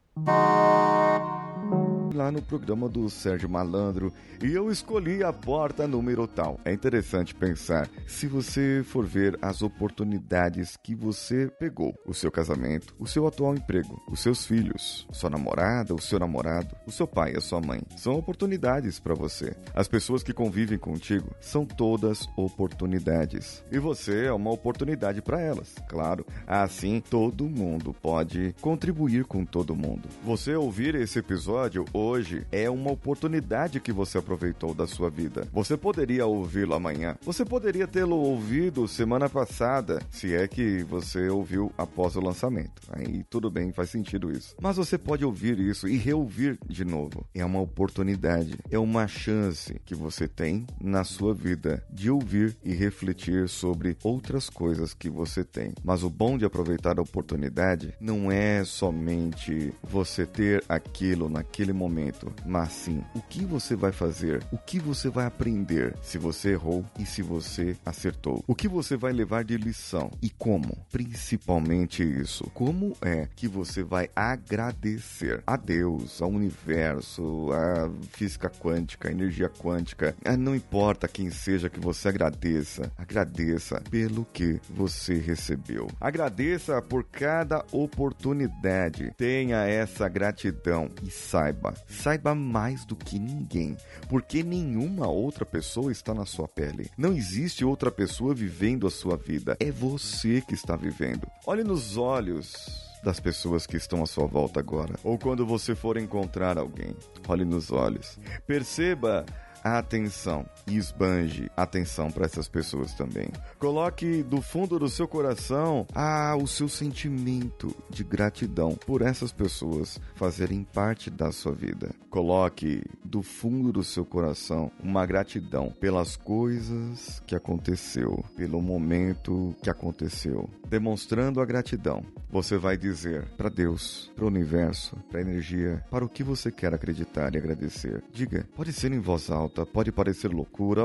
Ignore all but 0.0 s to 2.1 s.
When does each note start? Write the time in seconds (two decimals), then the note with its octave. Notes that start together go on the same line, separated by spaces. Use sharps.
0.17 D#3
0.27 D3 F3 G#3 D#4 F#4
1.56 F#3
1.63 G#3
1.72 D#3 F#3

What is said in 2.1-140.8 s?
lá no programa do Sérgio Malandro malandro e eu escolhi a porta número tal. É interessante pensar se você for ver as oportunidades que você pegou: o seu casamento, o seu atual emprego, os seus filhos, sua namorada, o seu namorado, o seu pai, a sua mãe. São oportunidades para você. As pessoas que convivem contigo são todas oportunidades. E você é uma oportunidade para elas. Claro, assim todo mundo pode contribuir com todo mundo. Você ouvir esse episódio hoje é uma oportunidade que você aproveitou da sua vida. Você poderia ouvi-lo amanhã. Você poderia tê-lo ouvido semana passada, se é que você ouviu após o lançamento. Aí tudo bem, faz sentido isso. Mas você pode ouvir isso e reouvir de novo. É uma oportunidade, é uma chance que você tem na sua vida de ouvir e refletir sobre outras coisas que você tem. Mas o bom de aproveitar a oportunidade não é somente você ter aquilo naquele momento, mas sim o que você você vai fazer? O que você vai aprender se você errou e se você acertou? O que você vai levar de lição e como? Principalmente isso. Como é que você vai agradecer a Deus, ao universo, à física quântica, à energia quântica? Ah, não importa quem seja que você agradeça, agradeça pelo que você recebeu. Agradeça por cada oportunidade. Tenha essa gratidão e saiba, saiba mais do que ninguém ninguém, porque nenhuma outra pessoa está na sua pele. Não existe outra pessoa vivendo a sua vida. É você que está vivendo. Olhe nos olhos das pessoas que estão à sua volta agora, ou quando você for encontrar alguém. Olhe nos olhos. Perceba atenção e esbanje atenção para essas pessoas também. Coloque do fundo do seu coração ah, o seu sentimento de gratidão por essas pessoas fazerem parte da sua vida. Coloque do fundo do seu coração uma gratidão pelas coisas que aconteceu, pelo momento que aconteceu. Demonstrando a gratidão, você vai dizer para Deus, para o universo, para a energia, para o que você quer acreditar e agradecer. Diga, pode ser em voz alta, pode parecer loucura,